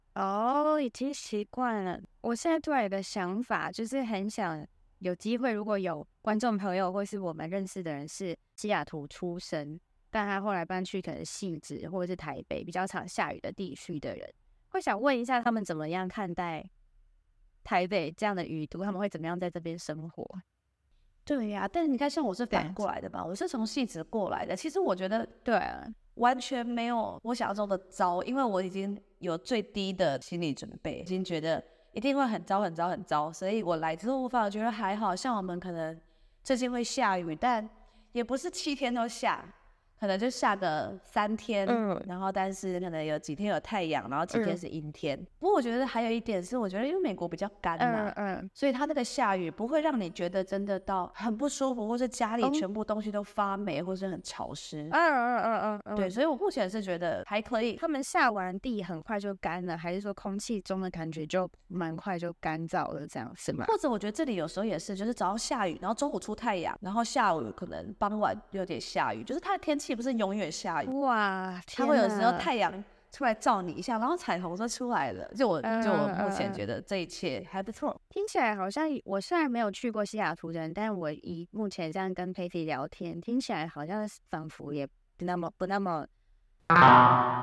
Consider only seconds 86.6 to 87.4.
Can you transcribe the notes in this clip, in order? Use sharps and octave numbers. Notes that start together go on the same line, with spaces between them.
E3
F3
C3
B2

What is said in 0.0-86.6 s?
哦，已经习惯了。我现在突然有个想法，就是很想有机会，如果有观众朋友或是我们认识的人是西雅图出生，但他后来搬去可能汐止或者是台北比较常下雨的地区的人，会想问一下他们怎么样看待台北这样的雨都，他们会怎么样在这边生活？对呀、啊，但是你看，像我是反过来的吧，我是从汐止过来的。其实我觉得，对啊。完全没有我想象中的糟，因为我已经有最低的心理准备，已经觉得一定会很糟、很糟、很糟，所以我来之后我反而觉得还好。像我们可能最近会下雨，但也不是七天都下，可能就下个三天，嗯，然后但是可能有几天有太阳，然后几天是阴天。嗯、不过我觉得还有一点是，我觉得因为美国比较干嘛，嗯，嗯，所以它那个下雨不会让你觉得真的到很不舒服，或是家里全部东西都发霉，或是很潮湿。嗯嗯嗯嗯，对，所以我目前是觉得还可以。他们下完地很快就干了，还是说空气中的感觉就蛮快就干燥了，这样是吗？或者我觉得这里有时候也是，就是早上下雨，然后中午出太阳，然后下午可能傍晚有点下雨，就是它的天气不是永远下。雨哇，它会有时候太阳出来照你一下，然后彩虹就出来了。就我就我目前觉得这一切还不错。听起来好像我虽然没有去过西雅图的人，但我以目前这样跟 Patty 聊天，听起来好像仿佛也不那么不那么